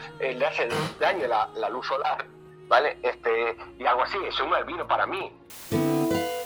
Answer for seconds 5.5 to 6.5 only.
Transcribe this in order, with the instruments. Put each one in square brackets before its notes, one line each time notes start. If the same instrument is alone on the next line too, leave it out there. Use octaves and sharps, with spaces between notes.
[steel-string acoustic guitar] D3 B3 C4 [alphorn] E4
[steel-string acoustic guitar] B4 F5